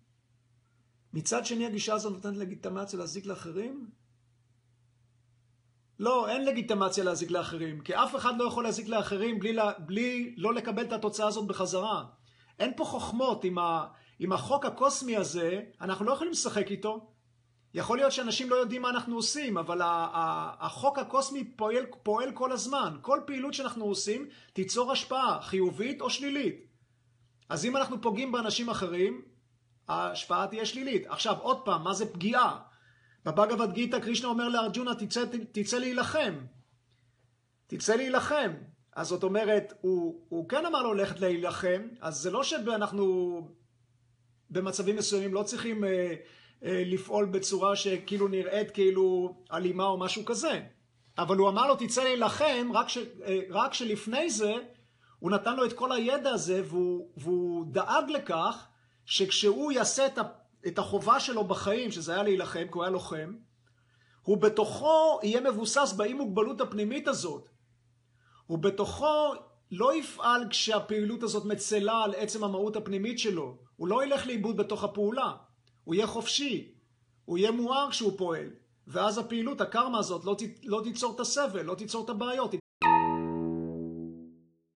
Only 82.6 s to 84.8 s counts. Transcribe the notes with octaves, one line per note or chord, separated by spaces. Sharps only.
E2 A5 A#5 D#6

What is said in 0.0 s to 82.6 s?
מצד שני, הגישה הזאת נותנת לגיטימציה להזיק לאחרים? לא, אין לגיטימציה להזיק לאחרים, כי אף אחד לא יכול להזיק לאחרים בלי, לה, בלי לא לקבל את התוצאה הזאת בחזרה. אין פה חוכמות עם, ה, עם החוק הקוסמי הזה, אנחנו לא יכולים לשחק איתו. יכול להיות שאנשים לא יודעים מה אנחנו עושים, אבל החוק הקוסמי פועל, פועל כל הזמן. כל פעילות שאנחנו עושים תיצור השפעה, חיובית או שלילית. אז אם אנחנו פוגעים באנשים אחרים, ההשפעה תהיה שלילית. עכשיו, עוד פעם, מה זה פגיעה? בבגבד גיתא קרישנה אומר לארג'ונה, תצא, תצא להילחם. תצא להילחם. אז זאת אומרת, הוא, הוא כן אמר לו ללכת להילחם, אז זה לא שאנחנו במצבים מסוימים לא צריכים... אה, אה, לפעול בצורה שכאילו נראית כאילו אלימה או משהו כזה. אבל הוא אמר לו, תצא להילחם, רק, ש, אה, רק שלפני זה הוא נתן לו את כל הידע הזה, והוא, והוא דאג לכך שכשהוא יעשה את, החובה שלו בחיים, שזה היה להילחם, כי הוא היה לוחם, הוא בתוכו יהיה מבוסס באי מוגבלות הפנימית הזאת. הוא בתוכו לא יפעל כשהפעילות הזאת מצלה על עצם המהות הפנימית שלו. הוא לא ילך לאיבוד בתוך הפעולה. הוא יהיה חופשי, הוא יהיה מואר כשהוא פועל, ואז הפעילות, הקרמה הזאת, לא, ת, לא תיצור את הסבל, לא תיצור את הבעיות, היא